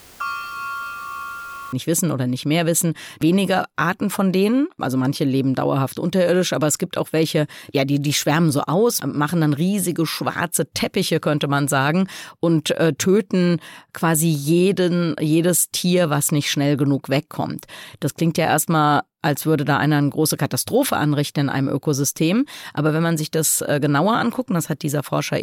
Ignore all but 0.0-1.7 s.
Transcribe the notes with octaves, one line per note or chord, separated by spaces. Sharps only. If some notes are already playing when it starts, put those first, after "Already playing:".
C#6 D6 F6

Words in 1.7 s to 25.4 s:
nicht wissen oder nicht mehr wissen, weniger Arten von denen, also manche leben dauerhaft unterirdisch, aber es gibt auch welche, ja, die, die schwärmen so aus, los, machen dann riesige schwarze Teppiche, könnte man sagen, und äh, töten quasi jeden, jedes Tier, was nicht schnell genug wegkommt. Das klingt ja erstmal als würde da einer eine große Katastrophe anrichten in einem Ökosystem. Aber wenn man sich das äh, genauer anguckt, und das hat dieser Forscher